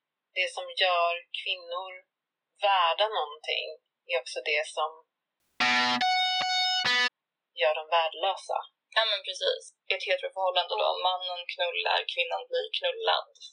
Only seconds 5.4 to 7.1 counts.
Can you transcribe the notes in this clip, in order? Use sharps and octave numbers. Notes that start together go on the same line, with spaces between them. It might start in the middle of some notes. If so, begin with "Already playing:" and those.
B2
F#5
F#5
B3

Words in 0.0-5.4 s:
det som gör kvinnor värda någonting är också det som